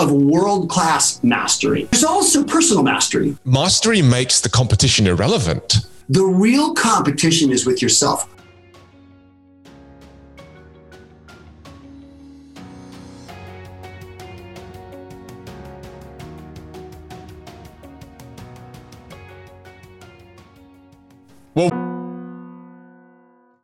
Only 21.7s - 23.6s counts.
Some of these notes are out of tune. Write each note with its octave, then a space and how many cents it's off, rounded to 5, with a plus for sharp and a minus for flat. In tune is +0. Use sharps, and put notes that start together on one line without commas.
F3 +25 B3 -5